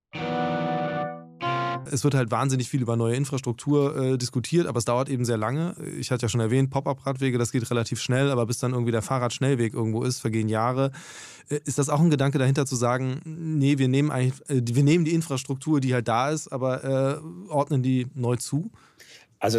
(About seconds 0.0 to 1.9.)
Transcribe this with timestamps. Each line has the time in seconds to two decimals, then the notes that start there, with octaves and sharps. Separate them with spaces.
0.15 D#3 E3 F#3 B3 D5 F#5
1.42 C3 A#3 C#4 F4